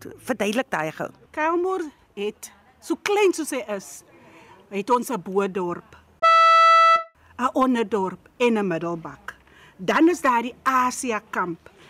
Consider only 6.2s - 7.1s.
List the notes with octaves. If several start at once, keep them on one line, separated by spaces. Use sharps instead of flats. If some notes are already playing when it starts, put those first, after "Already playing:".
E5